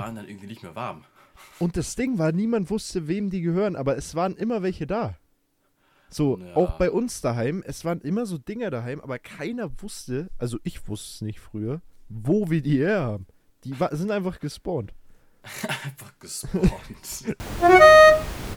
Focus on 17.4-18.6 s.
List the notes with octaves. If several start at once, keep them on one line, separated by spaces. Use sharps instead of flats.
F4
F#4
F#5
D#5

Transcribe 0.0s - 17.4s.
waren dann irgendwie nicht mehr warm. Und das Ding war, niemand wusste, wem die gehören, aber es waren immer welche da. So, Ja. auch bei uns daheim, es waren immer so Dinger daheim, aber keiner wusste, also ich wusste es nicht früher, wo wir die her haben. Die sind einfach gespawnt. Einfach gespawnt.